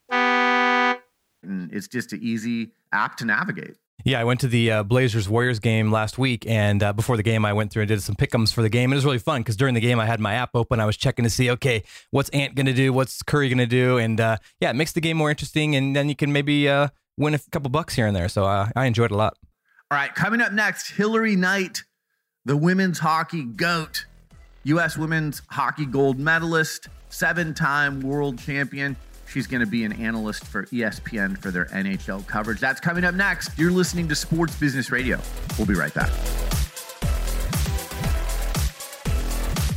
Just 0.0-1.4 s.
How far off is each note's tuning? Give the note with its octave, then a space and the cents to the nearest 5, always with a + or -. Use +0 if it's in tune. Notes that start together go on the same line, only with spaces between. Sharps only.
B3 +0 G4 +0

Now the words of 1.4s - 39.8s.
And it's just an easy app to navigate yeah, I went to the uh, Blazers Warriors game last week, and uh, before the game, I went through and did some pickums for the game. It was really fun because during the game, I had my app open. I was checking to see, okay, what's Ant going to do? What's Curry going to do? And uh, yeah, it makes the game more interesting, and then you can maybe uh, win a couple bucks here and there. So uh, I enjoyed it a lot. All right, coming up next, Hilary Knight, the women's hockey goat, U.S. women's hockey gold medalist, seven time world champion. She's going to be an analyst for ESPN for their NHL coverage. That's coming up next. You're listening to Sports Business Radio. We'll be right back.